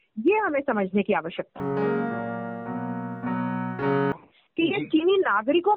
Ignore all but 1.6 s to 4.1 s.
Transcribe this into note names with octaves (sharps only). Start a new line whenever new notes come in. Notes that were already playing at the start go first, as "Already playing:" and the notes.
Already playing: C#3 F#3
G#3
A#3
A#2 F#3
B2 F#3
B2 F#3
C#3 F#3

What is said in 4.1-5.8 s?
है कि ये चीनी नागरिकों